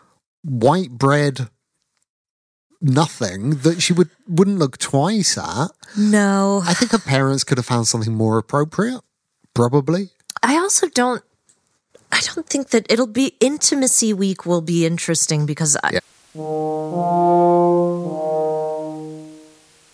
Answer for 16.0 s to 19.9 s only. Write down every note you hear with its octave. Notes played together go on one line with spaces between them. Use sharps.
D#3
F3
D#3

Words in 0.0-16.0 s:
white bread nothing that she would wouldn't look twice at No. i think her parents could have found something more appropriate probably I also don't. I don't think that it'll be intimacy week will be interesting because Yeah.